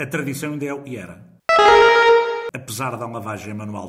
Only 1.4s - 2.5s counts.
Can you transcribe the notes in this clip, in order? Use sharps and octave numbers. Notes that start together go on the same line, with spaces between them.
E5
G#4
A#4